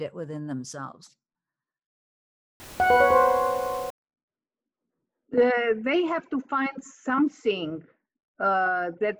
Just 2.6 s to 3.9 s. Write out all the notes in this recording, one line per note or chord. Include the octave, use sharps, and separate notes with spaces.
F#5
B4
C#5
C5